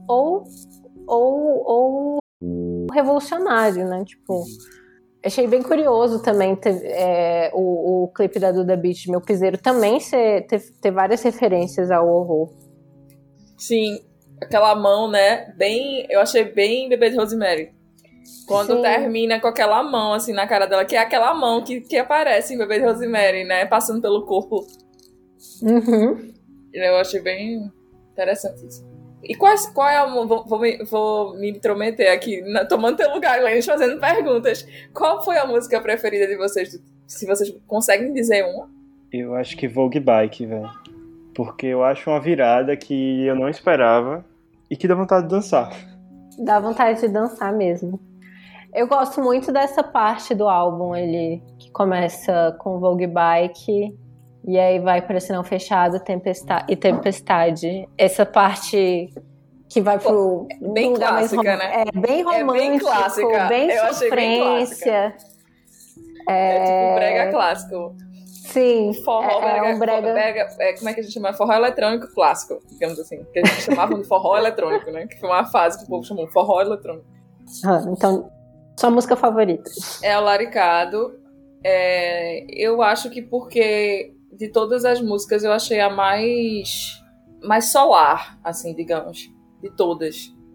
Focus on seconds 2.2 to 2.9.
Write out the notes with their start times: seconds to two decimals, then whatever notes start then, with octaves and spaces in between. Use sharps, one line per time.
2.42 F2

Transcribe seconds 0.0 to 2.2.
ou, ou, ou